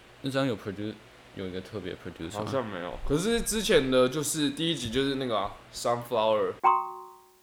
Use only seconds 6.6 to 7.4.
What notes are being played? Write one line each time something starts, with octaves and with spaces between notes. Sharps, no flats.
F#4 G5 A#5 C6 C#6 D#6